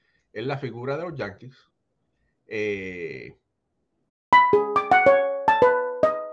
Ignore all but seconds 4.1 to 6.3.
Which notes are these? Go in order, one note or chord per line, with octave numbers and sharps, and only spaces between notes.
B5
G#4
D6
F#5
C#5
A5
B4
D#5